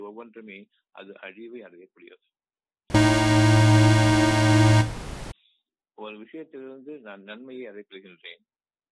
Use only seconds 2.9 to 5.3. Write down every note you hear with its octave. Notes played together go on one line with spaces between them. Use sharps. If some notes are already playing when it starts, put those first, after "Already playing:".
A2 D#4